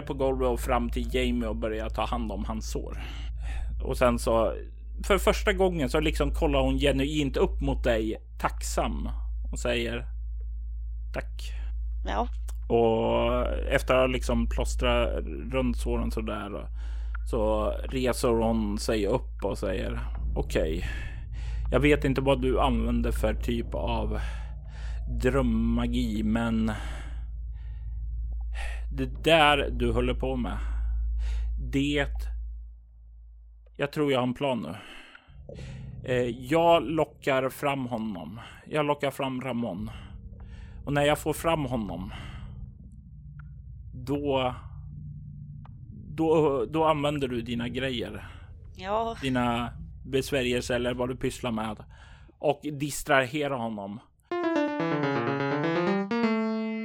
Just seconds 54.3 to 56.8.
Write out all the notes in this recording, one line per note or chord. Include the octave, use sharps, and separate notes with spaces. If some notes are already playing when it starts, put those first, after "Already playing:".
F4
E4
D4
D4
E3
D3
C#3
A#2
C#3
C#3
D3
E3
F3
G3
A#3
A3